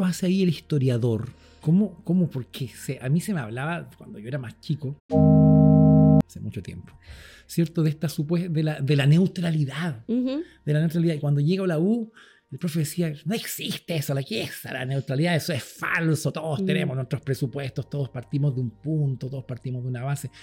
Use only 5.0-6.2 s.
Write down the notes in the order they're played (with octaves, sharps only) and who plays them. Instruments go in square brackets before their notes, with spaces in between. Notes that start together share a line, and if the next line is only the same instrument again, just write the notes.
[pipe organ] F2 D#3 G#3 C4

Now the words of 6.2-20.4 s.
hace mucho tiempo, ¿cierto? De esta supuesta, de la, de la neutralidad, de la neutralidad. Y cuando llega a la U, el profe decía, no existe eso, la que es la neutralidad, eso es falso, todos Mm. tenemos nuestros presupuestos, todos partimos de un punto, todos partimos de una base.